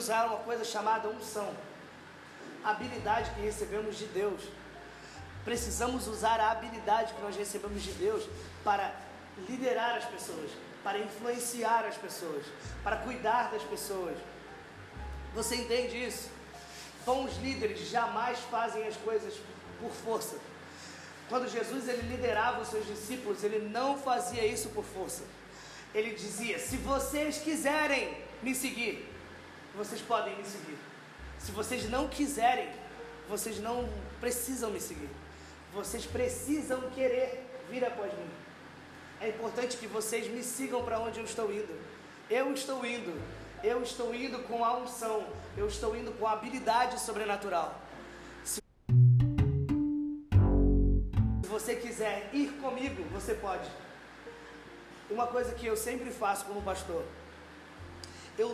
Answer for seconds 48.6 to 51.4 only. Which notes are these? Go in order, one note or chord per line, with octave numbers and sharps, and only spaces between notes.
B2
D4
E2 C#3
D4
F#1 E2
C2 A2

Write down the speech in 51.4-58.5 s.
você quiser ir comigo, você pode. Uma coisa que eu sempre faço como pastor. Eu